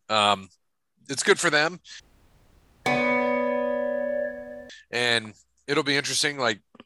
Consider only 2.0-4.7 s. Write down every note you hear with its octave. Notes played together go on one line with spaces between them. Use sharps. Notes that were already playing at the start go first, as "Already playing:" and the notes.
B3 C#5 D5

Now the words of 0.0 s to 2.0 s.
Um, it's good for them,